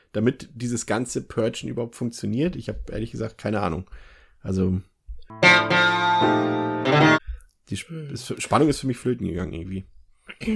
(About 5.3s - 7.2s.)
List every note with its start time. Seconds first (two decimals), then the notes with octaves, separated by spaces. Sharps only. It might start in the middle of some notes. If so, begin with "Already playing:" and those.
Already playing: A2
5.42 A2 F3 A3 D4
5.70 F3
6.21 A#2 A3 D#4 G4
6.85 C3
6.92 D3
7.00 A#2 D#3 A3 D#4 G4